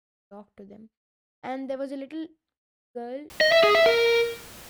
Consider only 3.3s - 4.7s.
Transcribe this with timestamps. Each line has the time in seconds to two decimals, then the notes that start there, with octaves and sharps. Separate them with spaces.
3.41 D#5
3.52 E5
3.63 G#4
3.75 E5
3.86 A#4